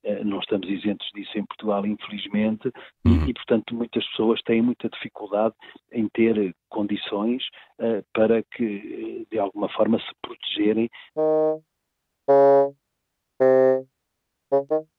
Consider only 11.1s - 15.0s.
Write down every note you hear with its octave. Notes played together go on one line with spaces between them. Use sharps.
D#3
C#3
C3
C#3
D#3